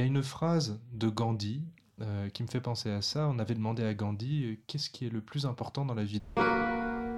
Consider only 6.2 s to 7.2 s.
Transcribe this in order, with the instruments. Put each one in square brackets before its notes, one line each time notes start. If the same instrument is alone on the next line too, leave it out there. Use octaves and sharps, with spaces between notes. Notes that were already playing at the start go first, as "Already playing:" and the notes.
[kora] A#3 F#4 A#4 B4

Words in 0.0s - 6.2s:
a une phrase de Gandhi euh, qui me fait penser à ça. On avait demandé à Gandhi euh, qu'est-ce qui est le plus important dans la vie